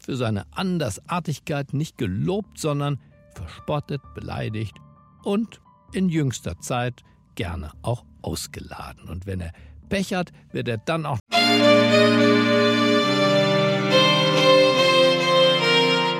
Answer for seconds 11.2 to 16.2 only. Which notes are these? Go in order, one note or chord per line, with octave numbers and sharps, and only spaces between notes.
A#2 G#3 D4 F5
D5
D#5
D5
C3 D#3 G3 D4
C5
C5
D3 F3 C4 C5
C5
A#4